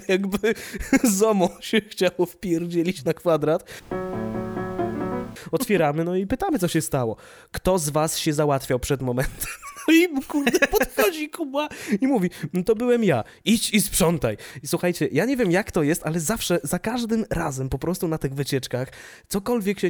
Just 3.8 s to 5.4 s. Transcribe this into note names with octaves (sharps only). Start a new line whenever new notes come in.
F#3
A2
F#3
F#3
A2 F4
D4
F#3
B3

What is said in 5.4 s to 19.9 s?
Otwieramy, no i pytamy, co się stało. Kto z was się załatwiał przed momentem? No i kurde, podchodzi Kuba i mówi, no to byłem ja, idź i sprzątaj. I słuchajcie, ja nie wiem jak to jest, ale zawsze, za każdym razem po prostu na tych wycieczkach, cokolwiek się